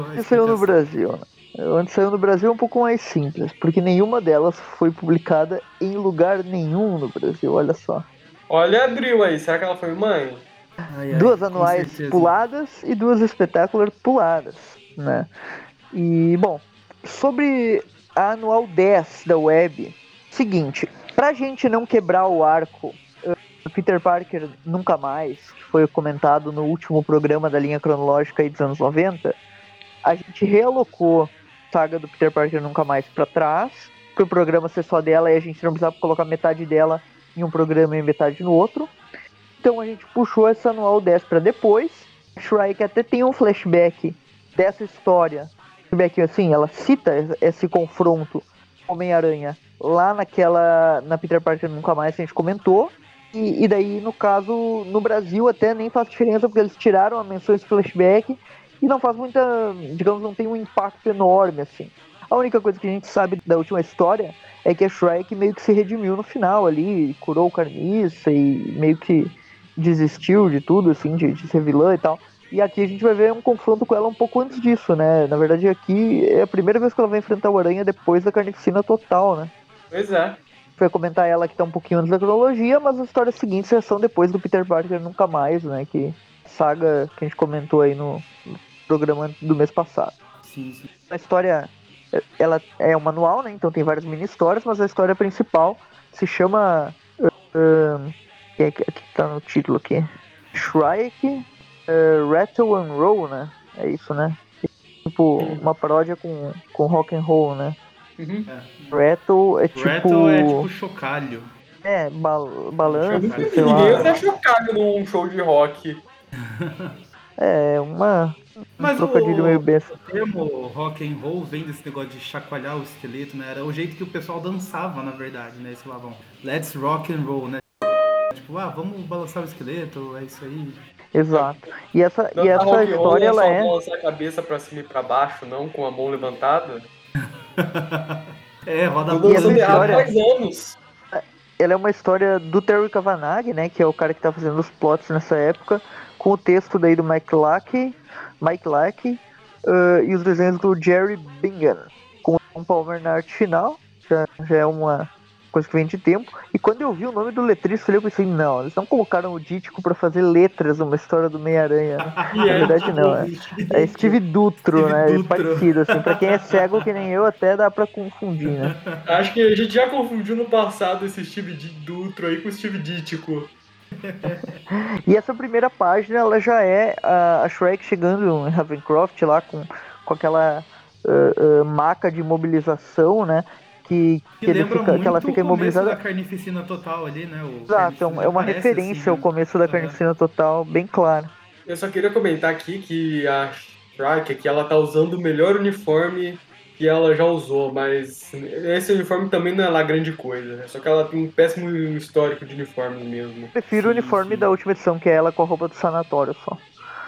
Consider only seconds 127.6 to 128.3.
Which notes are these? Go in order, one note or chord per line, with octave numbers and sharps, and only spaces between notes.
D#5